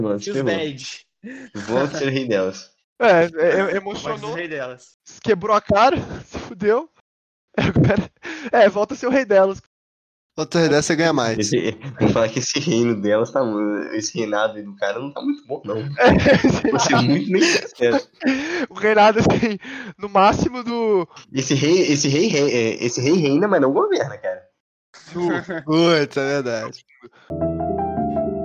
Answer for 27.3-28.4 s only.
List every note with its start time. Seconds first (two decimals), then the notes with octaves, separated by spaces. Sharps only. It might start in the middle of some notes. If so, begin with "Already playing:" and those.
Already playing: E2 D3 D5 E5
27.40 E2 E5
27.60 F5
27.68 G3
27.78 G5
27.97 D2 F5
28.16 E5
28.26 G3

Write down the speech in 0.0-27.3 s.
mano, os bad. Vou ser rei delas. É, é, Mas emocionou, rei delas. quebrou a cara, se fudeu. É, Agora, é, volta a ser o rei delas. Outra ideia você ganha mais. Esse, vou falar que esse reino delas tá. Esse reinado aí do cara não tá muito bom, não. Vou ser muito bem sincero. o reinado, assim, no máximo do. Esse rei, esse rei, rei- é, esse rei reina, mas não governa, cara. Putz, é verdade.